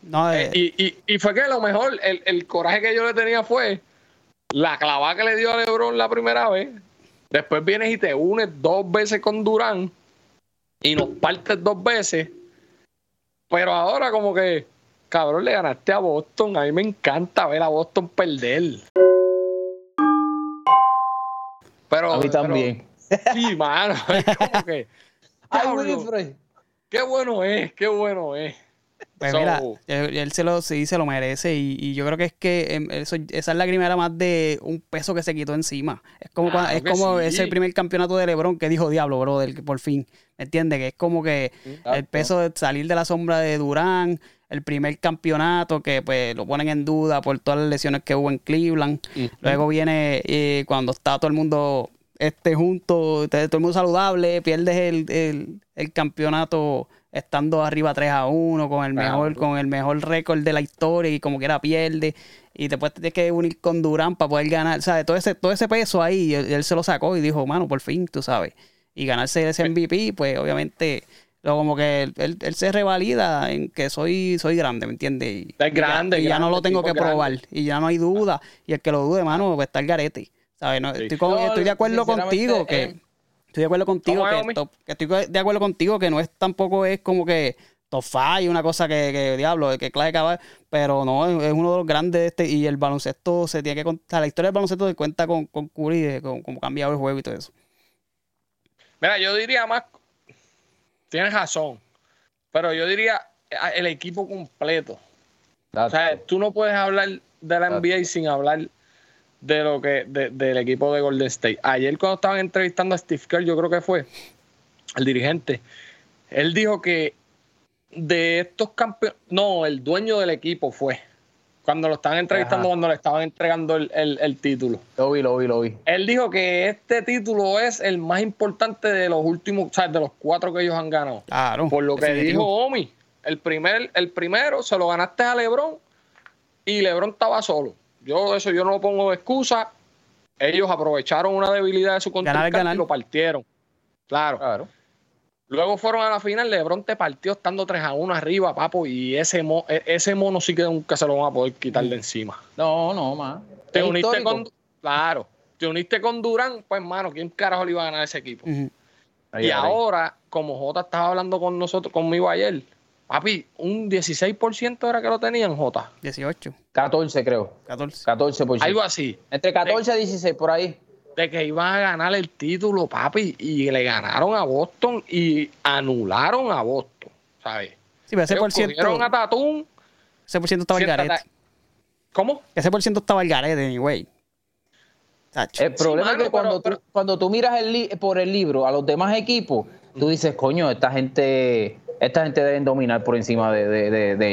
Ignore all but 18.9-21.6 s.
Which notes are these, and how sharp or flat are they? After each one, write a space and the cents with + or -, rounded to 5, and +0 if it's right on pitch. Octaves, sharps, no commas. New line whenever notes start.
F#4 +0 C#5 +0
D#4 -40 D6 +30
G5 +0 C6 -10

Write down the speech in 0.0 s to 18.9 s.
No, Eh, eh, y, y, y fue que lo mejor, el, el coraje que yo le tenía fue la clavada que le dio a LeBron la primera vez. Después vienes y te unes dos veces con Durán y nos partes dos veces. Pero ahora, como que, cabrón, le ganaste a Boston. A mí me encanta ver a Boston perder.